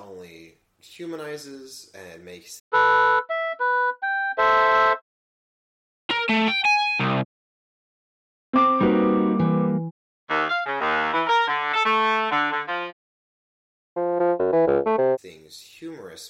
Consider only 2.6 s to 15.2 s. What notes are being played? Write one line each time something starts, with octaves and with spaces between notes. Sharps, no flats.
A4 B4
E5
B4
G5
A4 C5 E5
A#4
A3
G5
G#5
C2
C4 D6
G3 A#3 D#4 F#4 B4
E3
D#2
F5
C#3
D#2
E3
A#4
D3
A4
A3
D3
D3
F3
F3
F3
F#2
E3
C#2
A3
C3